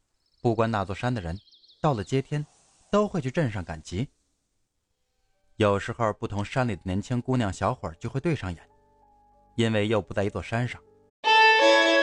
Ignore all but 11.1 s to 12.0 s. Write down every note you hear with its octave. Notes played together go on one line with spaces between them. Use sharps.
A4
E4 C#5